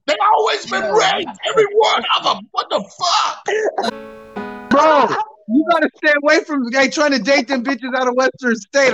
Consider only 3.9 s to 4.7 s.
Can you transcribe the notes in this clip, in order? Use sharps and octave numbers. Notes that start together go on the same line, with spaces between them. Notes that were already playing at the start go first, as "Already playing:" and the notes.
Already playing: A3 C#4
G#3 B3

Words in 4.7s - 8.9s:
Bro, you gotta stay away from hey, trying to date them bitches out of Western State.